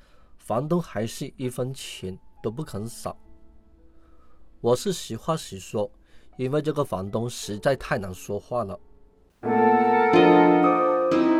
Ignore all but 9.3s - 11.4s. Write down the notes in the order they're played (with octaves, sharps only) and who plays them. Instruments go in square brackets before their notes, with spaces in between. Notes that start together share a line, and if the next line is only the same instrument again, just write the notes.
[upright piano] A#2 A3 [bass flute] B3 [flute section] A4 A#4 F#5
[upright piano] F3 [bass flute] D4 [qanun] F4 D#5
[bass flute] C5 [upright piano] D6 D#6
[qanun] C4 D#4 E4